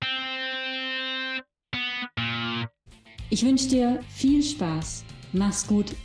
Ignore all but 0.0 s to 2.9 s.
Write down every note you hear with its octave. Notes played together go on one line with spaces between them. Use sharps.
C4
B3
A#2